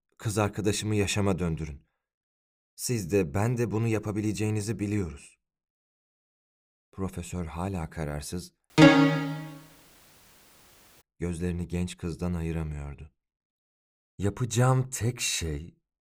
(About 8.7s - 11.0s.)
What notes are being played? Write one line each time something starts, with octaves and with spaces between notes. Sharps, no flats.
D#3 C#4